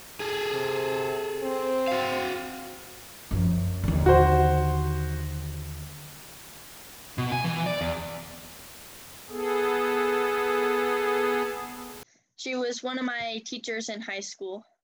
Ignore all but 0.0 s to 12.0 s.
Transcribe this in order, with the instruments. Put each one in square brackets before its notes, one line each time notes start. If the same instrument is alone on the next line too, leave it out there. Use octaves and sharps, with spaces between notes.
[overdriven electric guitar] G#4 A4
[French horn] C3
C4
[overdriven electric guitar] F#4 F5
[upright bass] F#2 F3
D#2 D3
[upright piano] F#4 C5
[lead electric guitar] B2
G#5
E3
D5
E2
[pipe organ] B3 G#4 A4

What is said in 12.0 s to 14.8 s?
She was one of my teachers in high school,